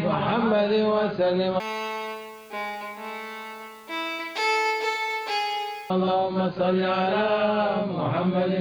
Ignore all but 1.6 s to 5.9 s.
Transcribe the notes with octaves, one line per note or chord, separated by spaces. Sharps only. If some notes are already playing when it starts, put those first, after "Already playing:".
Already playing: A3
G#3
A3
E4
A4
A4
G#4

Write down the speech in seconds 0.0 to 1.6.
محمد وسلم